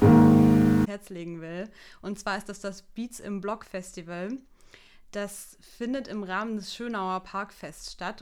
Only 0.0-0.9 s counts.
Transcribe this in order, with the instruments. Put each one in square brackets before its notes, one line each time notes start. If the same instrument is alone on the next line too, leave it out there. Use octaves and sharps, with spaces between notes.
[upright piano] G#2 D#3 A#3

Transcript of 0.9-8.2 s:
Herz legen will. Und zwar ist das das Beats im Block Festival. Das findet im Rahmen des Schönauer Parkfests statt,